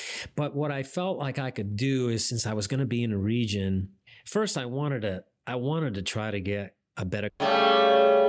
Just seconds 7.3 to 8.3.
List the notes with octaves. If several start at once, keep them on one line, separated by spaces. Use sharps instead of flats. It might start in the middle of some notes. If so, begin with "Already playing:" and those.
C#3 G3 A3